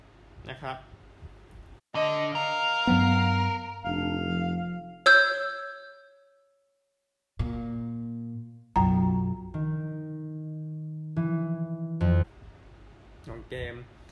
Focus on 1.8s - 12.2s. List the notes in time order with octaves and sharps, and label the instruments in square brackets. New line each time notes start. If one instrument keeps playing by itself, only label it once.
[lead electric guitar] D3 [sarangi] D#5
[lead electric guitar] A#4 [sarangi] F5
[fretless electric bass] G2 F#3 B3
[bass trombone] F1 [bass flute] D4 [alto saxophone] F5
[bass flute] F3
[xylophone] C#5 E6 G6
[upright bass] A#2
[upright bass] B1 F#3 [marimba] F#2 A#5
[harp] D#3
E3
F2